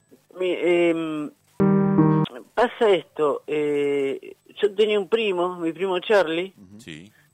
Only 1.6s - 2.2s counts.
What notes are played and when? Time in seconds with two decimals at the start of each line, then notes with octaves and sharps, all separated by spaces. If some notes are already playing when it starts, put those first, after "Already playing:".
Already playing: D#3 G3
1.98 D#3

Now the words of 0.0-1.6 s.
Mi- em,